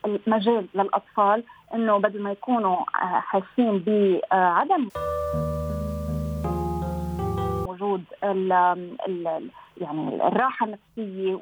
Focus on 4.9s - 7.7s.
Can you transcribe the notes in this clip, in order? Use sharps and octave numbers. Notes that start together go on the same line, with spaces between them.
D#2 B4 D5
D#2
G#3
D#2
F3 F4 G#4
F3
G#2 G4
G4 B4